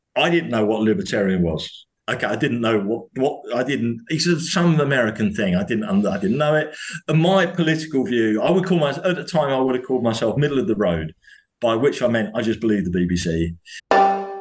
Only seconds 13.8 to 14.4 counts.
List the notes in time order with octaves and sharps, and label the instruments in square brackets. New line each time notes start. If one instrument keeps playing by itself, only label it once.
[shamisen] G3